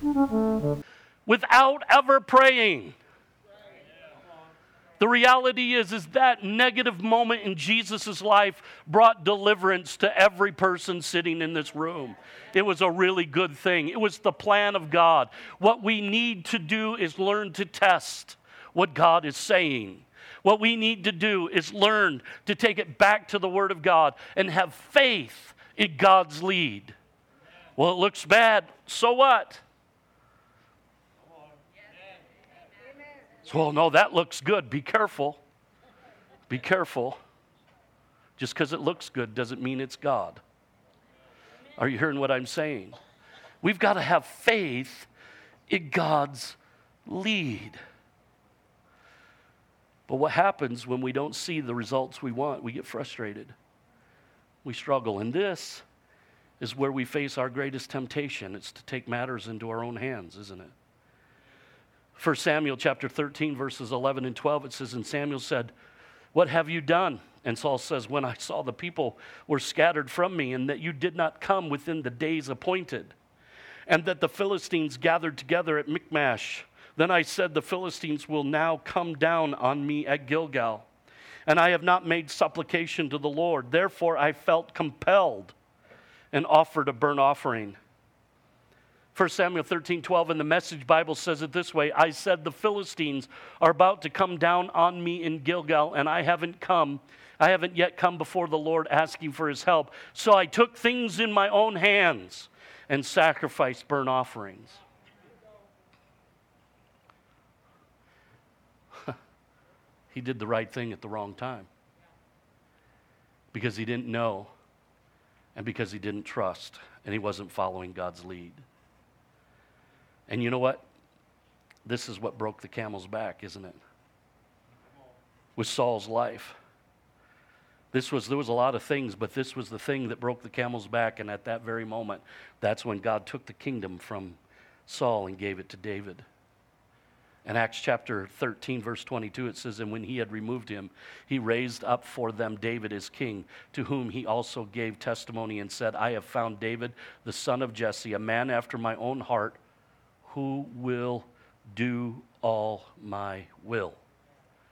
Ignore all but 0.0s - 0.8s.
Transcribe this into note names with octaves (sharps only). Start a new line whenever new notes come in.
D4
C#4
A3
D3